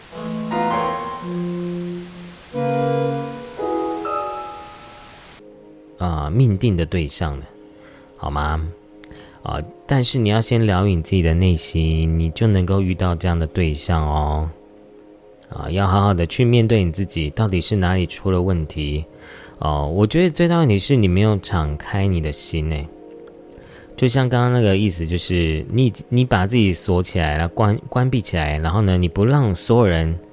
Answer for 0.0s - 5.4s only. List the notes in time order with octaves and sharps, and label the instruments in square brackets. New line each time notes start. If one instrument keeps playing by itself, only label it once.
[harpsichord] E3 G#3 A3
[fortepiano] B3 F4 A#5
[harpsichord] A#3 A4 B4 [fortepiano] C#5 G5 C6
[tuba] F3
[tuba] C#3 [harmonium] A#3 B4
[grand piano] E4 F#4 G#4 B4
D5 G#5 D#6 E6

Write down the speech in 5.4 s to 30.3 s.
啊命定的对象的。好吗？啊，但是你要先疗愈你自己的内心，你就能够遇到这样的对象哦。啊，要好好的去面对你自己，到底是哪里出了问题？哦，我觉得最大问题是你没有敞开你的心诶。就像刚刚那个意思，就是你你把自己锁起来了，关关闭起来，然后呢，你不让所有人